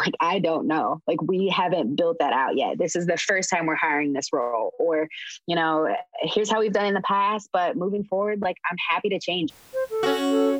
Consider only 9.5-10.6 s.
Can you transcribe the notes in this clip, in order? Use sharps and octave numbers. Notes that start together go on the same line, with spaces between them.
C5
A4
C#4 F#4
A4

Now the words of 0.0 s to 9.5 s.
Like, I don't know. Like, we haven't built that out yet. This is the first time we're hiring this role. Or, you know, here's how we've done in the past, but moving forward, like, I'm happy to change